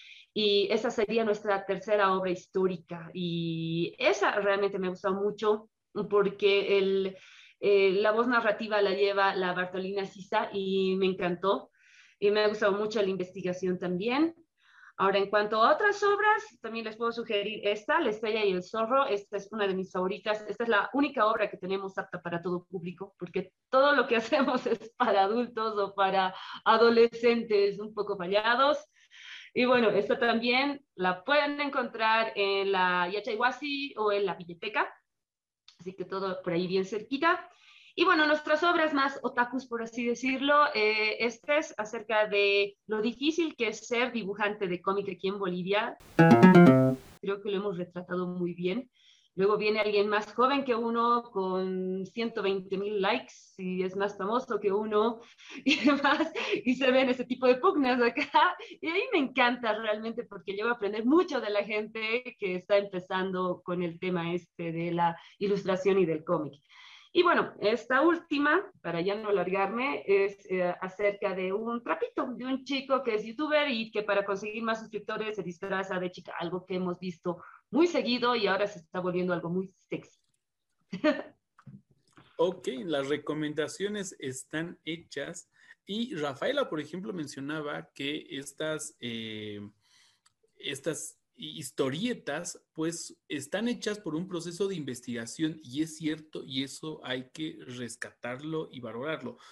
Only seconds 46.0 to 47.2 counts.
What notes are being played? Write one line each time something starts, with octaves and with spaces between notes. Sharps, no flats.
E3
A#2
F#3
F3
C3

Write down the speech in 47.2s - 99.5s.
Creo que lo hemos retratado muy bien. Luego viene alguien más joven que uno con 120 mil likes y es más famoso que uno y demás. Y se ven ese tipo de pugnas acá. Y ahí me encanta realmente porque voy a aprender mucho de la gente que está empezando con el tema este de la ilustración y del cómic. Y bueno, esta última, para ya no alargarme, es eh, acerca de un trapito, de un chico que es youtuber y que para conseguir más suscriptores se disfraza de chica, algo que hemos visto muy seguido y ahora se está volviendo algo muy sexy. ok, las recomendaciones están hechas y Rafaela, por ejemplo, mencionaba que estas, eh, estas historietas, pues están hechas por un proceso de investigación y es cierto y eso hay que rescatarlo y valorarlo.